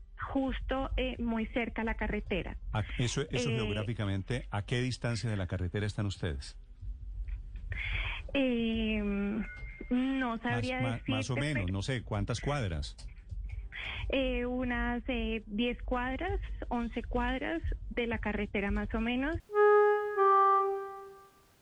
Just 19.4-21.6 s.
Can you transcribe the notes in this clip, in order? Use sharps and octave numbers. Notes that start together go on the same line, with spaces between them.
G#4
G4